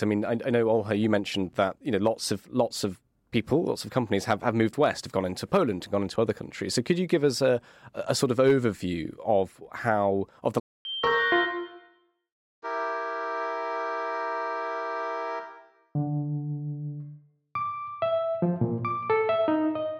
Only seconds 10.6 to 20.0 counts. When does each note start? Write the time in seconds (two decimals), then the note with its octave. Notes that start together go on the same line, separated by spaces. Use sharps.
10.85 G7
11.03 A#4 C#6 E6 G6 A#6
11.19 F#6
11.32 F4
12.64 E4 G4 A#4
15.95 D3
17.55 D6
18.02 E5
18.42 F3
18.61 A#2
18.85 D6
19.10 A4
19.29 E5
19.48 D#4
19.75 D#5